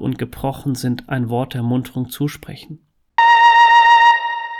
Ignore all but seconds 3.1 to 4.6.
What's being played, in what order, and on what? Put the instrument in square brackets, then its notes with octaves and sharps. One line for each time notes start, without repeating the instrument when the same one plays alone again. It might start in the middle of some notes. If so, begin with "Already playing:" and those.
[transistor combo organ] A#5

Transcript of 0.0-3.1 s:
und gebrochen sind, ein Wort der Ermunterung zusprechen.